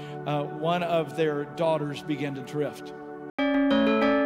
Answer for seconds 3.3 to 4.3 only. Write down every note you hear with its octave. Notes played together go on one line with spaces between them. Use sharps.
C#4 D5
C#4
A3 C#5
A4
C#4 D5